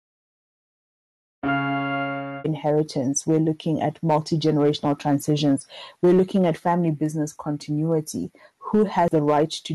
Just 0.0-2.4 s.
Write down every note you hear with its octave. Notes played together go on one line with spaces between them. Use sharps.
C#3 C#4 F5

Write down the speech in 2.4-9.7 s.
inheritance, we're looking at multi generational transitions, we're looking at family business continuity, who has the right to